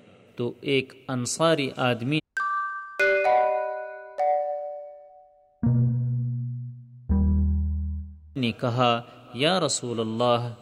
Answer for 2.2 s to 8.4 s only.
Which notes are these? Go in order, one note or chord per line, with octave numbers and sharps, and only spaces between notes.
D6 G6
G4 D5 F#6 C7 D#7
D#5 F#5 B5
D5 F#5
B2 A#3
D#2 G3